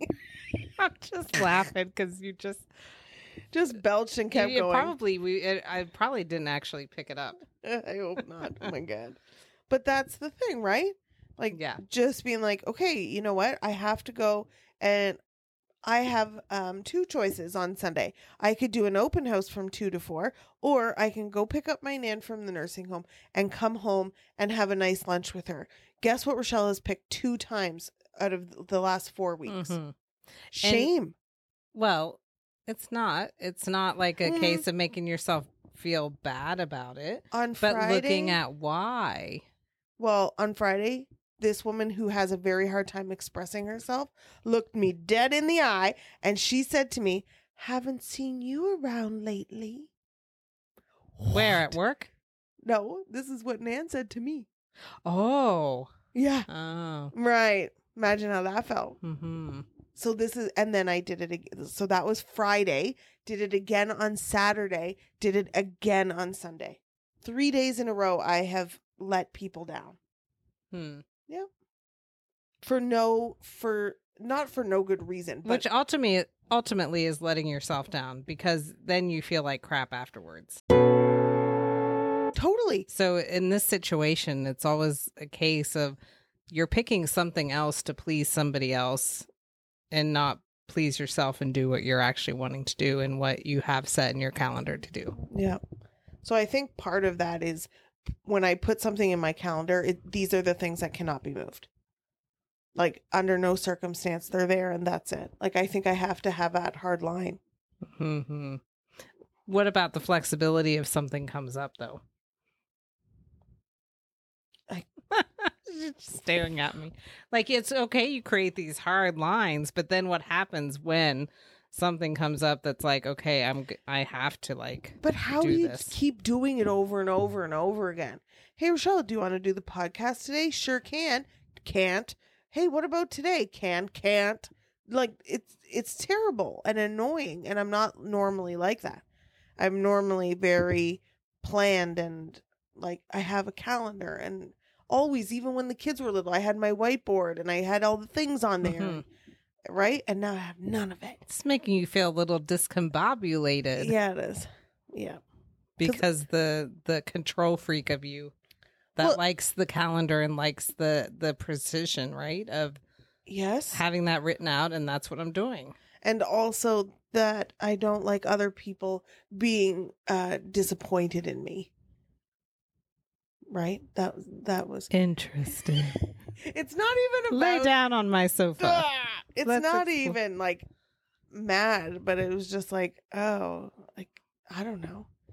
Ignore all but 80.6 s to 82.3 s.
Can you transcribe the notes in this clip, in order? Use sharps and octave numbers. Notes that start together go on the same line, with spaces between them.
B2 C#4 A4 B4